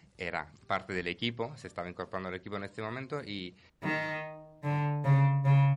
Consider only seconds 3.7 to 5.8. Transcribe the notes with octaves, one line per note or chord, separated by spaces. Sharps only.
D#3
D3
C#3
C#3